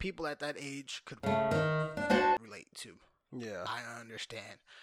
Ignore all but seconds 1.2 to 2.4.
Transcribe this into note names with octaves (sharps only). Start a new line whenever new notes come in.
C#3 A3
D#3
D4
D4 F#4 C5 F#5 A5